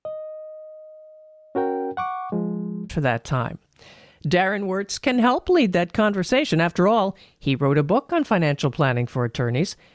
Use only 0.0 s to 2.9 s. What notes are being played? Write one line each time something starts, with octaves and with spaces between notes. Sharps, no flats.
D#5
C#4 F#4 A#4 G5
F#5 C#6 D6
F3 G#3